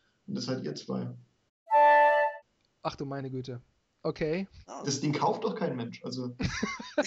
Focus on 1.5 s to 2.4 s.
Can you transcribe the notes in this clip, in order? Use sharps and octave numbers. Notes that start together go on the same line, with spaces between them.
D5 E5 A5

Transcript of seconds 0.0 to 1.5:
Und das seid ihr zwei.